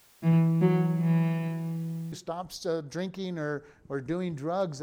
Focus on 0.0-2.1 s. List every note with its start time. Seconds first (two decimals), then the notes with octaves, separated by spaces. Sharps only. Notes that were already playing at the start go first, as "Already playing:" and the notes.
0.23 E3
0.61 F#3
1.00 E3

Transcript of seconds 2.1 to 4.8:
stops uh, drinking or, or doing drugs